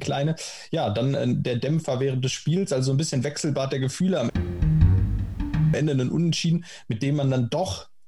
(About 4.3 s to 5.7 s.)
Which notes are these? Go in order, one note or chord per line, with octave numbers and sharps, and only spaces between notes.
F2
D#3
F#2
G#1
A3
D4
D#3